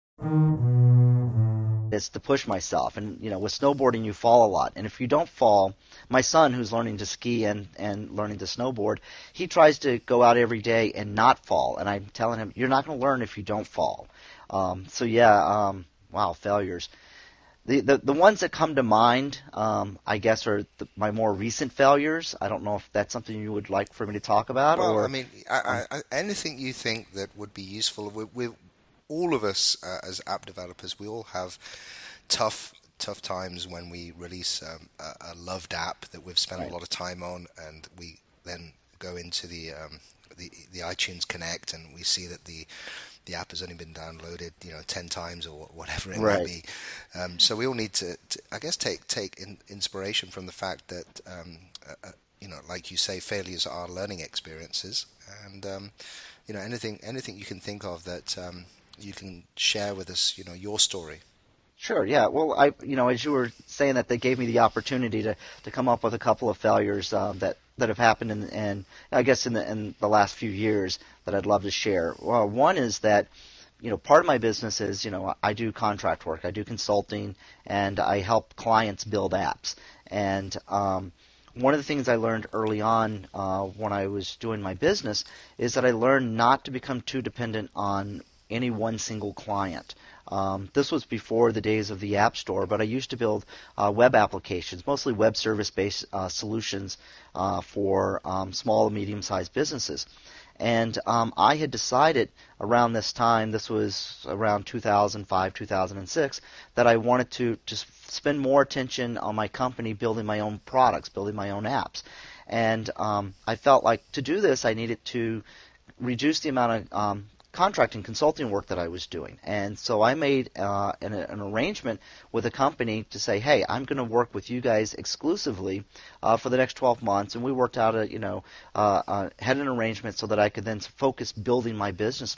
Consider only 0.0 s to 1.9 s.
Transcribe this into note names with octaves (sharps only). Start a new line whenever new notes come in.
D#3
B2
A2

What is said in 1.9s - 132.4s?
is to push myself. And you know, with snowboarding, you fall a lot, and if you don't fall, my son, who's learning to ski and and learning to snowboard, he tries to go out every day and not fall. And I'm telling him, you're not going to learn if you don't fall. Um, so yeah, um, wow, failures. The, the, the ones that come to mind, um, I guess, are the, my more recent failures. I don't know if that's something you would like for me to talk about. Well, or, I mean, I, I, anything you think that would be useful. We, we all of us uh, as app developers, we all have tough tough times when we release um, a, a, loved app that we've spent right. a lot of time on, and we then go into the um, the, the iTunes Connect, and we see that the the app has only been downloaded, you know, ten times or whatever it right. may be. Um, so we all need to, to, I guess, take take in, inspiration from the fact that, um, uh, uh, you know, like you say, failures are learning experiences, and um, you know, anything anything you can think of that um, you can share with us, you know, your story. Sure. Yeah. Well, I, you know, as you were saying that, they gave me the opportunity to, to come up with a couple of failures um, that that have happened in, in I guess in the in the last few years that I'd love to share. Well, one is that you know part of my business is you know I do contract work, I do consulting, and I help clients build apps. And um, one of the things I learned early on uh, when I was doing my business is that I learned not to become too dependent on any one single client. Um, this was before the days of the App Store, but I used to build uh, web applications, mostly web service based uh, solutions uh, for um, small and medium sized businesses. And um, I had decided around this time, this was around 2005, 2006, that I wanted to just spend more attention on my company building my own products, building my own apps. And um, I felt like to do this, I needed to reduce the amount of um, contracting consulting work that I was doing. And so I made uh, an, an, arrangement with a company to say, hey, I'm going to work with you guys exclusively uh, for the next 12 months. And we worked out a, you know, uh, uh, had an arrangement so that I could then focus building my business